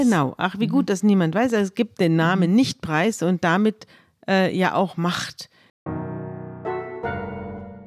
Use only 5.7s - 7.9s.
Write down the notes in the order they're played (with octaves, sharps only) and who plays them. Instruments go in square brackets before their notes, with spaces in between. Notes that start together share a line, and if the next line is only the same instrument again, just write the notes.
[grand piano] F#2 B2 D#3
[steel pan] F#4 A4 E5
[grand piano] F1 G2 [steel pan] A#4 F5 F#5